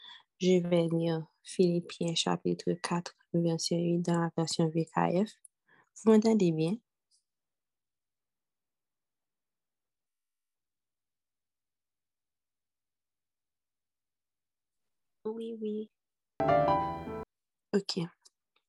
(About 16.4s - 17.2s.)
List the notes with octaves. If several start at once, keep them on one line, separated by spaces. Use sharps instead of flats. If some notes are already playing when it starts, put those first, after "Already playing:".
Already playing: D2 D3 A3 E5 G5
D5 F5
E2 G5 B5
A3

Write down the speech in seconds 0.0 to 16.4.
Je vais lire Philippiens chapitre 4, verset 8 dans la version VKF. Vous m'entendez bien? Oui, oui.